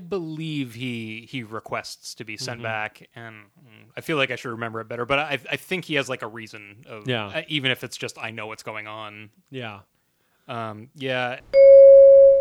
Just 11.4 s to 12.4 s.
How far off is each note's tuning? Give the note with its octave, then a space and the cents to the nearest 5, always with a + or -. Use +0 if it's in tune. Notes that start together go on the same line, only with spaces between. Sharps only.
C#5 -20